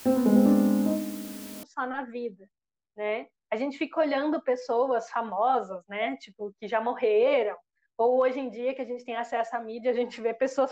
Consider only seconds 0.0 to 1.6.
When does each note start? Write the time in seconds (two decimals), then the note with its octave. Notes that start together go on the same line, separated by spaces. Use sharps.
0.05 C4
0.16 B3
0.25 G#3
0.36 C4
0.45 D4
0.86 D#4